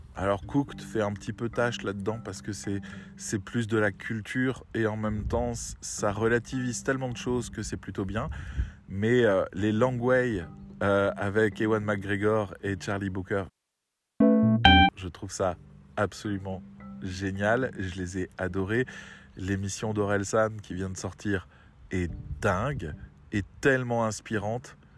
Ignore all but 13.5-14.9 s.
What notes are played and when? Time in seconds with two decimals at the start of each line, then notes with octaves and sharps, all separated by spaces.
14.20 A3 C#4 B4 E5
14.43 A#2
14.65 E2 F#3 C#4 D4 G5